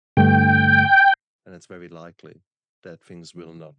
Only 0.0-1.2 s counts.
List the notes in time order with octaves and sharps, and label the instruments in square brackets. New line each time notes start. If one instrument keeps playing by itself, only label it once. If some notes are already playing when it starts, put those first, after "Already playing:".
[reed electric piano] G2 D3 A3 [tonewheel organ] G5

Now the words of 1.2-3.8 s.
And it's very likely that things will not mm.